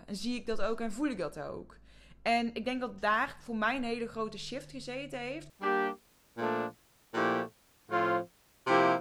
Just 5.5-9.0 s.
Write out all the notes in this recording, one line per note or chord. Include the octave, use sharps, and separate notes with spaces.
G3 A#3 D4 G4
A#2 F3 A3 D4
A#2 F3 A3 E4 G4
A2 F3 C4 F4
C3 F3 A#3 E4 G4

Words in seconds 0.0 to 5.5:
En zie ik dat ook en voel ik dat ook. En ik denk dat daar voor mij een hele grote shift gezeten heeft.